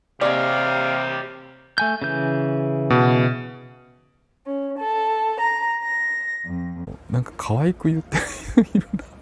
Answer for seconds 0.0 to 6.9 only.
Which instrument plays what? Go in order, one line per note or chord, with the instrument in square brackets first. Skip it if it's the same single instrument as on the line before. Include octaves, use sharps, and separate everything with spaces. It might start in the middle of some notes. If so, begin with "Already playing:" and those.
[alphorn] C3 [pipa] G#3 D5 [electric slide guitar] G4 C#5 [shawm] F5
[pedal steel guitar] A3 G#5 G6
C#3 E3 G6
[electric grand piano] B2
[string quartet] C#4
A4
A#5
A#6
F2